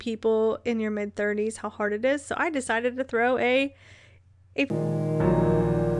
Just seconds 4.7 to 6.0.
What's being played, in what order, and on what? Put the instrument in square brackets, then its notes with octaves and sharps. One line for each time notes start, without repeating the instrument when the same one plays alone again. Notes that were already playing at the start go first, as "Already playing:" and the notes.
Already playing: [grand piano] A#2 F3 G#3 [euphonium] D#3
[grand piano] A#1 A#2 F#3
[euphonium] D#3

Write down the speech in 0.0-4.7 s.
people in your mid 30s, how hard it is. So I decided to throw a if